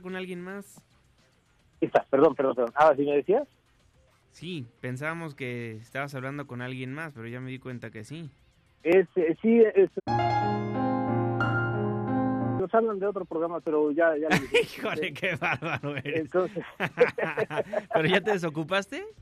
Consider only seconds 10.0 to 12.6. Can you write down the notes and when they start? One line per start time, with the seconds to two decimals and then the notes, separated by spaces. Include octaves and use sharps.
10.07 A#2 G#5
10.19 F5
10.30 G#5
10.41 G#3
10.74 C4
11.08 A#2
11.40 A#2 F6
11.74 G#3
12.07 C4
12.41 A#2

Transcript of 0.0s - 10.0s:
con alguien más? Está, perdón, perdón, perdón. Ah, ¿sí me decías? Sí, pensábamos que estabas hablando con alguien más, pero ya me di cuenta que sí. Este, sí, este,